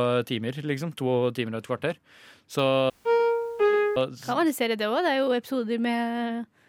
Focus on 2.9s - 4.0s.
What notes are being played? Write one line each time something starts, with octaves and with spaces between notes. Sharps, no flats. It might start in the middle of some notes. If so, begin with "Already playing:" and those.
A#4
G#4